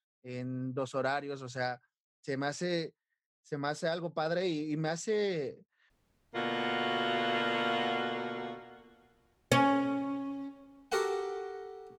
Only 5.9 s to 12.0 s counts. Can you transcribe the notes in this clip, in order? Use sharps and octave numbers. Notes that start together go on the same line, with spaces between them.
B2 D3 A#3 F4 F#4
C#4
F#4 G4 A4 A#4 F#5 G5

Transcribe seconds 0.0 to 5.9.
en dos horarios, o sea, se me hace, se me hace algo padre y, y me hace,